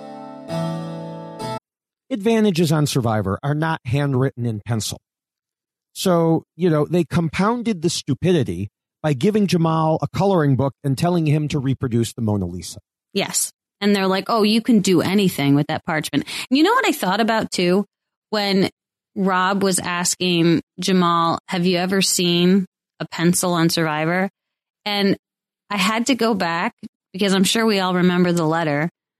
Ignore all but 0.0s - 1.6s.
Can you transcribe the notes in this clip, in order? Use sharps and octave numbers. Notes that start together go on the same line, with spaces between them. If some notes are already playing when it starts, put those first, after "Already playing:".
Already playing: D3 A3 C4
A2 E3 B3 D4
B2 A3 E4 A4